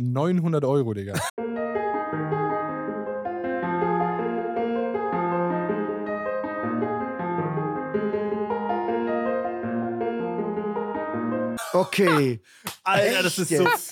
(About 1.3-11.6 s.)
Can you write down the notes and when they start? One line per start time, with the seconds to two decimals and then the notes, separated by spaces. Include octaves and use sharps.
1.38 A#3
1.56 D#5
1.75 G#4
1.94 D#4
2.13 D#3
2.32 G#4
2.50 D#4
2.69 C4
2.88 G#3
3.06 C5
3.25 F4
3.44 C4
3.62 F3
3.81 G#4
4.00 F4
4.19 A#3
4.38 A#3
4.56 A#3
4.76 C5
4.94 G#4
5.12 F3
5.32 C5
5.50 D#4
5.69 G#3
5.88 G#3
6.06 D#5
6.26 C5
6.44 D#4
6.63 A#2
6.82 G#4
7.00 C4
7.19 F3
7.38 D#3
7.57 G#4
7.75 C4
7.94 G#3
8.13 G#3
8.32 G#3
8.50 A#4
8.69 F4
8.88 A#3
9.07 D#5
9.25 C5
9.44 F4
9.63 A#2
9.82 F4
10.01 A#3
10.19 F3
10.38 G#3
10.57 G#3
10.76 A#4
10.94 D#4
11.13 A#2
11.31 C5